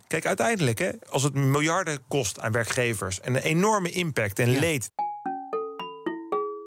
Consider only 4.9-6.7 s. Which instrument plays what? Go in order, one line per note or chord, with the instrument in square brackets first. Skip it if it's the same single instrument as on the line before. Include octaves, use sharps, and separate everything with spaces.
[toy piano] G#5
C#4
A4
B5
E4
G#4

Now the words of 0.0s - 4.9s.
Kijk, uiteindelijk, hè, als het miljarden kost aan werkgevers en een enorme impact en leed